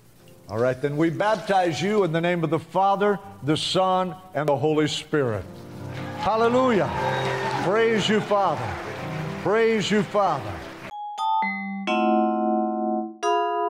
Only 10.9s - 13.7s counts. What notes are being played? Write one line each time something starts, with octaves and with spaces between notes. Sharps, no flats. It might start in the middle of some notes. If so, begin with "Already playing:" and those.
G#5
G5 A5 D#6
G3
A3 C4 E4 F4 D#5 F#5
F4 G#4 F5 B5 D#6